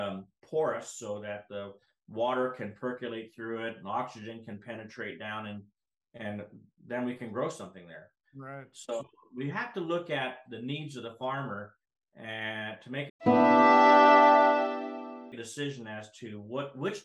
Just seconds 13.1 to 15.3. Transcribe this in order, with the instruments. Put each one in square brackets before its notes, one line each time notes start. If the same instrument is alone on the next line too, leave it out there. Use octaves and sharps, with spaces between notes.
[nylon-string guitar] B3 E4 [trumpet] D4 [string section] G4 E5